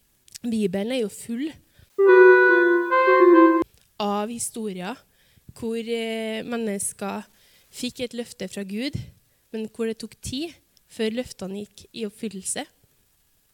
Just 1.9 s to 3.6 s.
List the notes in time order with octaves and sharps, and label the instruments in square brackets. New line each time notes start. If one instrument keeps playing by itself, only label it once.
[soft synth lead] G4
[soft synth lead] F#4 [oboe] B4
[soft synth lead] F4
[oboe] C5
[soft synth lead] F#4
F4
[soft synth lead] E4 [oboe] C5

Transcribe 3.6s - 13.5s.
av historier hvor eh, mennesker fikk et løfte fra Gud, men hvor det tok tid før løftene gikk i oppfyllelse.